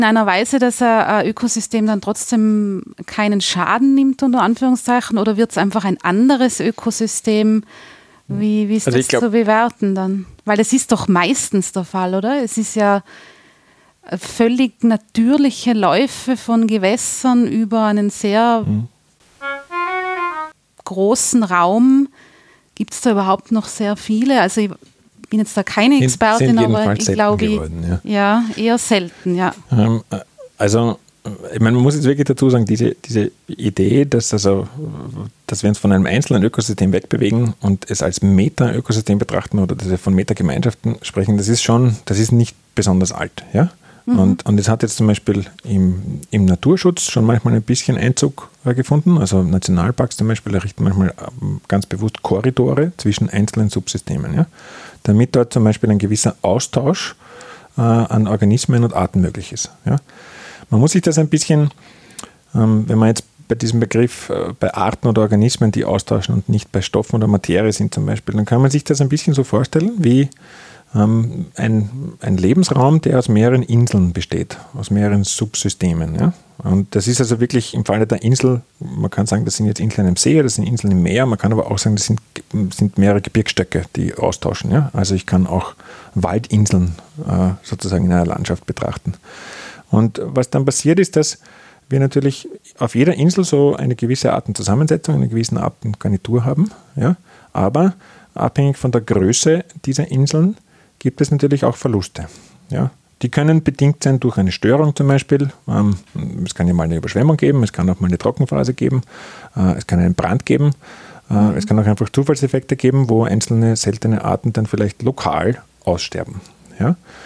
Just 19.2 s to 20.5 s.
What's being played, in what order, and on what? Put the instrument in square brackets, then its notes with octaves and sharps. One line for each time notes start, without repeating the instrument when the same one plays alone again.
[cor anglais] C#4
F4
F#4
F#4
F4
D#4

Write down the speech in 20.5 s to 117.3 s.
großen Raum Gibt es da überhaupt noch sehr viele? Also ich bin jetzt da keine Expertin, sind aber ich glaube, ja. ja. eher selten, ja. Ähm, also ich meine, man muss jetzt wirklich dazu sagen, diese, diese Idee, dass, also, dass wir uns von einem einzelnen Ökosystem wegbewegen und es als Meta-Ökosystem betrachten oder dass wir von Meta-Gemeinschaften sprechen, das ist schon, das ist nicht besonders alt. Ja? Mhm. Und, und es hat jetzt zum Beispiel im, im Naturschutz schon manchmal ein bisschen Einzug äh, gefunden. Also Nationalparks zum Beispiel errichten manchmal ähm, ganz bewusst Korridore zwischen einzelnen Subsystemen, ja? damit dort zum Beispiel ein gewisser Austausch äh, an Organismen und Arten möglich ist. Ja? Man muss sich das ein bisschen, ähm, wenn man jetzt bei diesem Begriff äh, bei Arten oder Organismen, die austauschen und nicht bei Stoffen oder Materie sind zum Beispiel, dann kann man sich das ein bisschen so vorstellen wie ähm, ein, ein Lebensraum, der aus mehreren Inseln besteht, aus mehreren Subsystemen. Ja? Und das ist also wirklich im Falle der Insel, man kann sagen, das sind jetzt Inseln im See, das sind Inseln im Meer, man kann aber auch sagen, das sind, sind mehrere Gebirgsstöcke, die austauschen. Ja? Also ich kann auch Waldinseln äh, sozusagen in einer Landschaft betrachten. Und was dann passiert ist, dass wir natürlich auf jeder Insel so eine gewisse Artenzusammensetzung, eine gewisse Artengarnitur haben, ja? aber abhängig von der Größe dieser Inseln gibt es natürlich auch Verluste. Ja? Die können bedingt sein durch eine Störung zum Beispiel. Ähm, es kann ja mal eine Überschwemmung geben, es kann auch mal eine Trockenphase geben, äh, es kann einen Brand geben. Äh, mhm. Es kann auch einfach Zufallseffekte geben, wo einzelne seltene Arten dann vielleicht lokal aussterben. Ja?